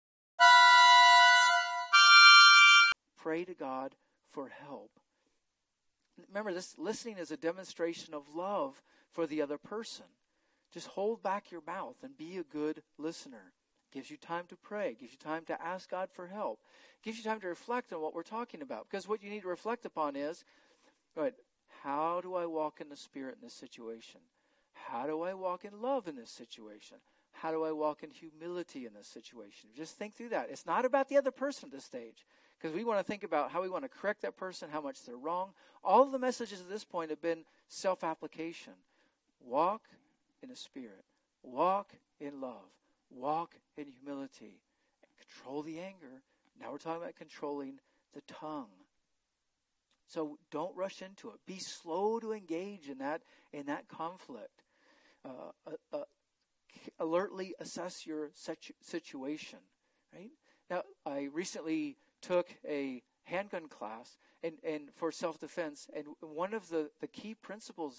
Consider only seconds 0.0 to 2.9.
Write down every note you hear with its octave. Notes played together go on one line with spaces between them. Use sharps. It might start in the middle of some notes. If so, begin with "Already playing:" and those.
F5 B5 F#6
D6 F6 G6